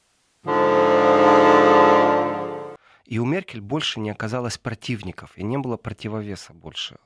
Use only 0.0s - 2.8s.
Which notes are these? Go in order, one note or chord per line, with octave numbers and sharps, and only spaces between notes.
G#2 D3 F3